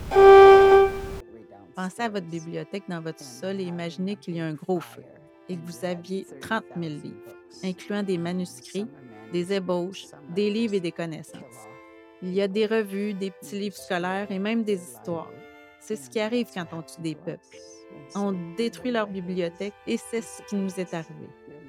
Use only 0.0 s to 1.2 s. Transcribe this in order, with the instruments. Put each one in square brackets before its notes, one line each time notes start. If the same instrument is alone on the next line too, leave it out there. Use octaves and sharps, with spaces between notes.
[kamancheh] G4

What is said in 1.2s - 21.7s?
Pensez à votre bibliothèque dans votre sol et imaginez qu'il y a un gros feu et que vous aviez 30 000 livres, incluant des manuscrits, des ébauches, des livres et des connaissances. Il y a des revues, des petits livres scolaires et même des histoires. C'est ce qui arrive quand on tue des peuples. On détruit leur bibliothèque et c'est ce qui nous est arrivé.